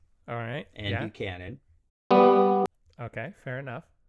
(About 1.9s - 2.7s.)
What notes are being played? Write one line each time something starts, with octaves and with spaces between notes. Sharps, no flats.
G3 B3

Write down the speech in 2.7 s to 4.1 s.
Okay. Fair enough.